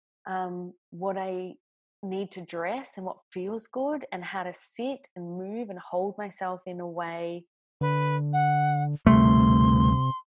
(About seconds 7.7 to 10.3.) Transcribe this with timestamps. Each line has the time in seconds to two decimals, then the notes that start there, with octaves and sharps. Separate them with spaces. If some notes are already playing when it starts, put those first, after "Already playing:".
7.81 D3 B4
8.33 F#5
9.07 D2 C3 G3 A3 C6